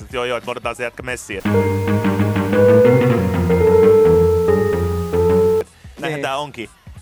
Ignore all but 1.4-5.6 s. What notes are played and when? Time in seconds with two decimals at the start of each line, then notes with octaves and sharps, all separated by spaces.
1.45 G#2
1.54 G2 A#4
1.87 G#2
2.04 G2
2.19 G#2
2.36 G2
2.53 G#2 B4
2.68 A2
2.84 B2 A#4
2.93 C3
3.01 B2
3.10 A#2
3.18 F#2
3.34 F2
3.50 F2 A#4
3.60 A4
3.67 F#2
3.72 A#4
3.82 G2 A4
4.05 E2
4.15 F2
4.48 F#2 G#4
4.56 G2
4.73 F2
5.13 F2 A4
5.29 F#2